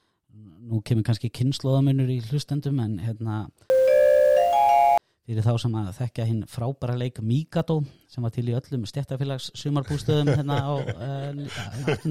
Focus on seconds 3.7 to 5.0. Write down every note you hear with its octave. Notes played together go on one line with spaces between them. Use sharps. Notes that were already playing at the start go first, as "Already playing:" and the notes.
Already playing: C5
D5
F5
G#5
F5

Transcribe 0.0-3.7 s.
nú kemur kannski kynnslóðamunur í hlustendum en hérna